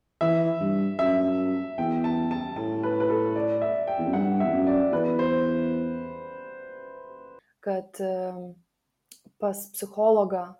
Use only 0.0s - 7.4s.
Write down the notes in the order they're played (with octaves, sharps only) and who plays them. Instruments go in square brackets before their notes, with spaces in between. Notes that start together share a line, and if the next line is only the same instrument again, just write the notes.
[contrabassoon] E3 [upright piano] E5
[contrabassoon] G2
[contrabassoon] F#2 [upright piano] E5
[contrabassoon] E2 [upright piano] G5
[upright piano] A5
A5
[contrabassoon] A2 [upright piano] A5
[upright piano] B4
B4
A4
D5
E5
G5
[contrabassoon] E2
F#2
[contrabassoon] G2 [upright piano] F#5
[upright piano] E5
[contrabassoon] E2
F#2
[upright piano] D5
[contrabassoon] E2 [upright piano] B4
[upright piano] C5